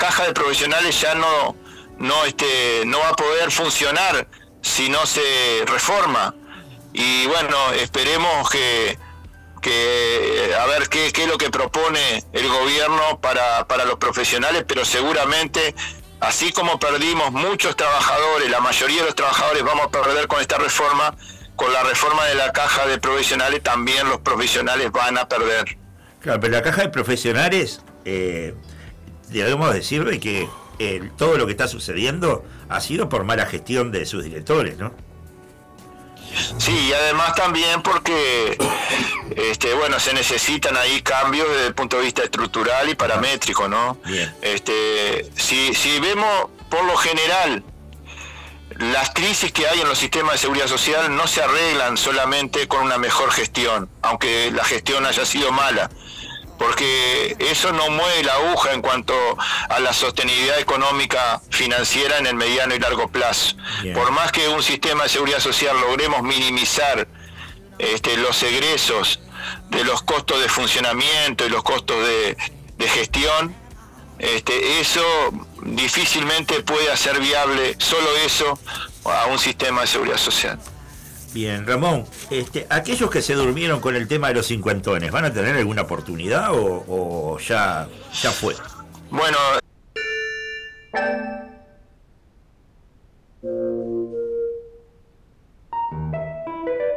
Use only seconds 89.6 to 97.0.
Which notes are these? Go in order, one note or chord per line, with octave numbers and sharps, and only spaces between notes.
A4 F#6 A6 D7 F7
A3 B3 A4 D5 G5 E7
A#2 C5
F4
A#4
A#5
D#2
E5
E4
B4
D5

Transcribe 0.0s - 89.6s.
caja de profesionales ya no, no, este, no va a poder funcionar si no se reforma. Y bueno, esperemos que, que a ver qué, qué es lo que propone el gobierno para, para los profesionales, pero seguramente Así como perdimos muchos trabajadores, la mayoría de los trabajadores vamos a perder con esta reforma, con la reforma de la caja de profesionales también los profesionales van a perder. Claro, pero la caja de profesionales, eh, debemos decirle que eh, todo lo que está sucediendo ha sido por mala gestión de sus directores, ¿no? Sí, y además también porque este, bueno, se necesitan ahí cambios desde el punto de vista estructural y paramétrico, ¿no? Este, si, si vemos por lo general las crisis que hay en los sistemas de seguridad social no se arreglan solamente con una mejor gestión, aunque la gestión haya sido mala porque eso no mueve la aguja en cuanto a la sostenibilidad económica financiera en el mediano y largo plazo. Por más que un sistema de seguridad social logremos minimizar este, los egresos de los costos de funcionamiento y los costos de, gestión, este, eso difícilmente puede hacer viable solo eso a un sistema de seguridad social. Bien, Ramón, este, aquellos que se durmieron con el tema de los cincuentones, ¿van a tener alguna oportunidad o, ya, ya fue? Bueno,